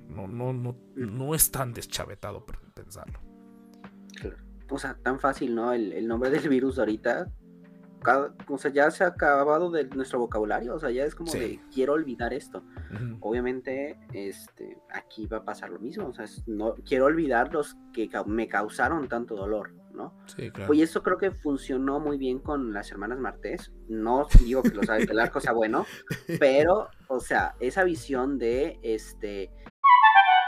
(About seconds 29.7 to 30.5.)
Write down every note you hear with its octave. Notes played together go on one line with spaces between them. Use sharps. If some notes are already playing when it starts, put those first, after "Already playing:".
C#6
B5
A5
G5
F#5